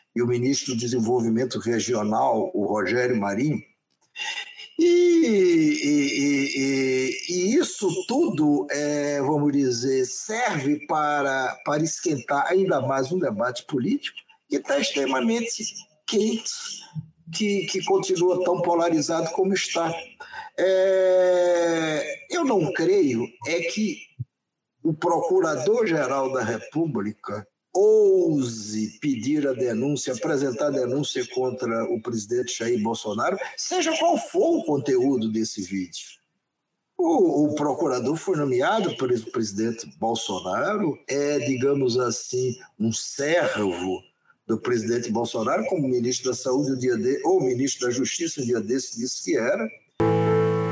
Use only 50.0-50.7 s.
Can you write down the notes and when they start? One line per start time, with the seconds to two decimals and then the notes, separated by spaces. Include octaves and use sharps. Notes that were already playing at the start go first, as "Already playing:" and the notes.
Already playing: A2 E3 A4
50.27 A4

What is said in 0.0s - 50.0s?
e o ministro do Desenvolvimento Regional, o Rogério Marinho. E, e, e, e isso tudo, é, vamos dizer, serve para, para esquentar ainda mais um debate político que está extremamente quente, que, que continua tão polarizado como está. É, eu não creio é que o Procurador-Geral da República ouse pedir a denúncia, apresentar a denúncia contra o presidente Jair Bolsonaro, seja qual for o conteúdo desse vídeo. O, o, procurador foi nomeado pelo presidente Bolsonaro, é, digamos assim, um servo do presidente Bolsonaro, como ministro da Saúde, um dia de, ou ministro da Justiça, um dia desse, disse que era.